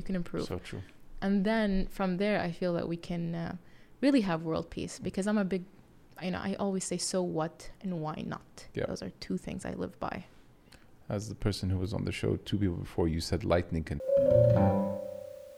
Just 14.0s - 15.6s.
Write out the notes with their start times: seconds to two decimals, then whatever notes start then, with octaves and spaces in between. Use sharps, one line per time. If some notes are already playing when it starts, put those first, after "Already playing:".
Already playing: C5
14.08 C#5
14.17 C3
14.26 A#2 C5 D5
14.44 A2
14.50 F#2
14.56 G2